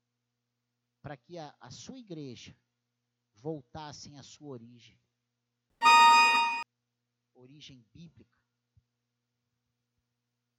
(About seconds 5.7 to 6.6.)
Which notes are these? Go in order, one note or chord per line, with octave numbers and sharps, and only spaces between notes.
A#5 D#6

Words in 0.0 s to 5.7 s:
para que a, a sua igreja voltasse à sua origem,